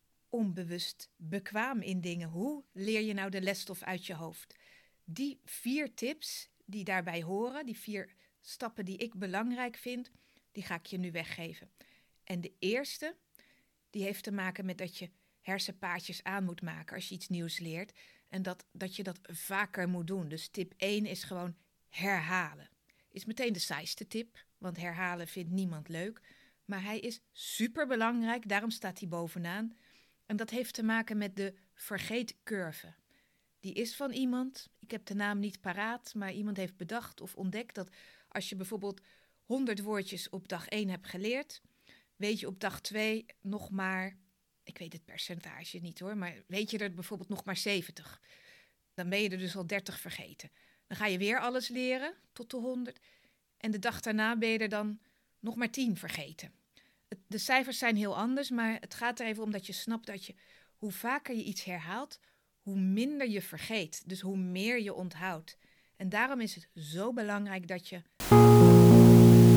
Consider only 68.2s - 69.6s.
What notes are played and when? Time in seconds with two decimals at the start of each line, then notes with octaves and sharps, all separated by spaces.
68.31 A#2 G#4
68.61 F3
68.91 A#2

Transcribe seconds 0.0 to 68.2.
onbewust bekwaam in dingen? Hoe leer je nou de lesstof uit je hoofd? Die vier tips die daarbij horen, die vier stappen die ik belangrijk vind, die ga ik je nu weggeven. En de eerste, die heeft te maken met dat je hersenpaadjes aan moet maken als je iets nieuws leert. En dat, dat je dat vaker moet doen. Dus tip 1 is gewoon herhalen. Is meteen de saaiste tip, want herhalen vindt niemand leuk. Maar hij is super belangrijk, daarom staat hij bovenaan. En dat heeft te maken met de vergeetcurve. Die is van iemand, ik heb de naam niet paraat, maar iemand heeft bedacht of ontdekt dat als je bijvoorbeeld 100 woordjes op dag 1 hebt geleerd, weet je op dag 2 nog maar ik weet het percentage niet hoor, maar weet je er bijvoorbeeld nog maar 70. Dan ben je er dus al 30 vergeten. Dan ga je weer alles leren tot de 100. En de dag daarna ben je er dan nog maar 10 vergeten. De cijfers zijn heel anders, maar het gaat er even om dat je snapt dat je hoe vaker je iets herhaalt, hoe minder je vergeet. Dus hoe meer je onthoudt. En daarom is het zo belangrijk dat je